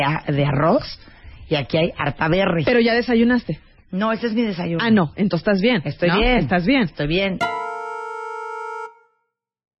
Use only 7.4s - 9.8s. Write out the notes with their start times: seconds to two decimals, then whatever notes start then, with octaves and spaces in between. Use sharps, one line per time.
7.41 A4 A#4 F5 B5